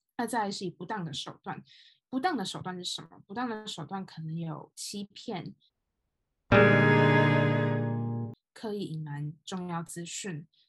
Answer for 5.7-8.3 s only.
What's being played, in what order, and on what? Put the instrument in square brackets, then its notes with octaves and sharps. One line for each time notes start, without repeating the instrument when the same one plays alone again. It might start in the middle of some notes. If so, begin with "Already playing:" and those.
[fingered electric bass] A#2 [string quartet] D3 D#4 G#4 [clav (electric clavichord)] G3 G#3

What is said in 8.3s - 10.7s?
刻意隐瞒重要资讯、